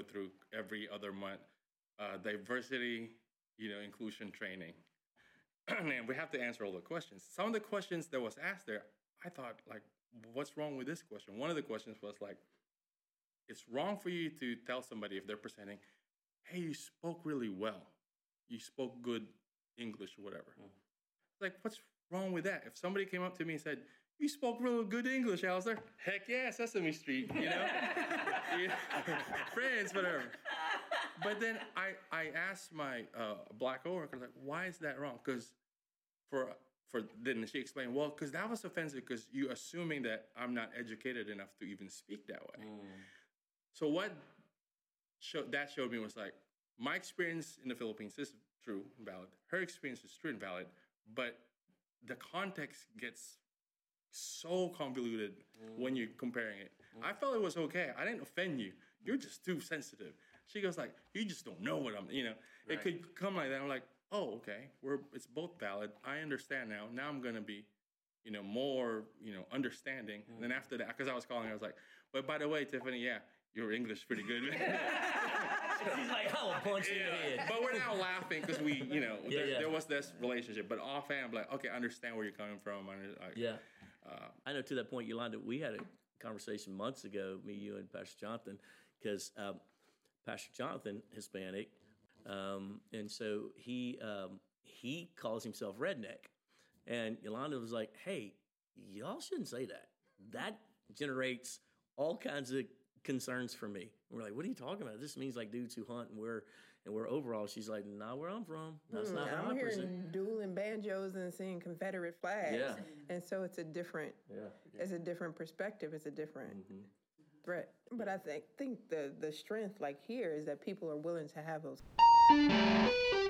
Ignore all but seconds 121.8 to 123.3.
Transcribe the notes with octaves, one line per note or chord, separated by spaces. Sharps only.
A#5
D4
G3 A3
B4
G4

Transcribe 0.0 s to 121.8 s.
through every other month uh, diversity, you know, inclusion training, and we have to answer all the questions. Some of the questions that was asked there, I thought like, what's wrong with this question? One of the questions was like, it's wrong for you to tell somebody if they're presenting, hey, you spoke really well, you spoke good English or whatever. Like, what's wrong with that? If somebody came up to me and said, you spoke real good English, Alistair. Heck yeah, Sesame Street, you know? Friends, whatever. But then I, I asked my uh, black coworker, like, why is that wrong? Because for, for, then she explained, well, because that was offensive because you assuming that I'm not educated enough to even speak that way. So what show, that showed me was like, my experience in the Philippines is true and valid. Her experience is true and valid, but the context gets so convoluted mm. when you're comparing it. Mm. I felt it was okay. I didn't offend you. You're just too sensitive. She goes like, you just don't know what I'm. You know, it could come like that. I'm like, oh, okay. We're it's both valid. I understand now. Now I'm gonna be, you know, more you know understanding. And then mm. after that, because I was calling, I was like, but by the way, Tiffany, yeah, your English is pretty good. She's like, I will punch you in the Yeah, head. but we're now laughing because we, you know, there, yeah. there was this relationship. But offhand, I'm like, okay, I understand where you're coming from. I, I, Yeah. I know to that point, Yolanda, we had a conversation months ago, me, you, and Pastor Jonathan, because um, Pastor Jonathan, Hispanic, um, and so he um, he calls himself redneck. And Yolanda was like, hey, y'all shouldn't say that. That generates all kinds of concerns for me. And we're like, what are you talking about? This means like dudes who hunt and we're and we're overall. She's like, not where I'm from. That's not how I'm I hearing dueling banjos and seeing Confederate flags. Yeah. And so it's a different, Yeah. it's a different perspective. It's a different Mm-hmm. threat. But I think think the the strength like here is that people are willing to have those